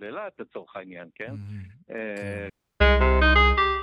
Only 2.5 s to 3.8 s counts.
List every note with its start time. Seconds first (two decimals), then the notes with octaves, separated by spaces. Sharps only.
2.80 C2 G#3
3.00 C3
3.21 D#4
3.35 G#4
3.57 G4